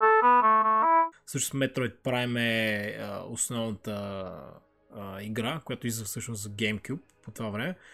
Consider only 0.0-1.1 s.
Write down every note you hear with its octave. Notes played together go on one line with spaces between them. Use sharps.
A4
B3
A3
A3
E4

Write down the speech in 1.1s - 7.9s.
Също Metroid Prime е а, основната а, игра, която излиза всъщност за GameCube по това време,